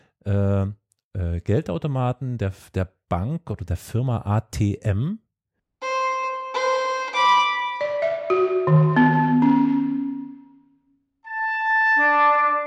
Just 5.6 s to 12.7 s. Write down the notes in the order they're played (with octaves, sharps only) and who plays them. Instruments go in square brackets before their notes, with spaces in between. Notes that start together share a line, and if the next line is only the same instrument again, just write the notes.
[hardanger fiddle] C5
C5
B5 D6
[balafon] D5
E5
F#4
D#3
B3
C#4
[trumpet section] A5
[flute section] D4